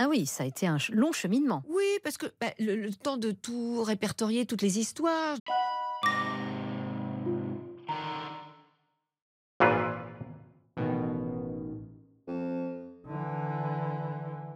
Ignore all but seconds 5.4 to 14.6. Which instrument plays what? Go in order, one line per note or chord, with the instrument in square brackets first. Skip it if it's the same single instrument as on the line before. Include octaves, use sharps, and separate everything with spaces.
[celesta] D#5 F#5 F#6 [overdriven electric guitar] B5
[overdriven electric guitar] G#2 C3 [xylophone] D6 A#6
[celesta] F4
[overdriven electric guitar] D3 D#3 [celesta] A#5
[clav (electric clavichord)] G#1 A#2 E3 F4 B4
[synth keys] A1 B2 D#3
[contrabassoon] F2
[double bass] D3 E3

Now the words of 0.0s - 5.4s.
Ah oui, ça a été un long cheminement. Oui, parce que bah, le, le temps de tout répertorier, toutes les histoires,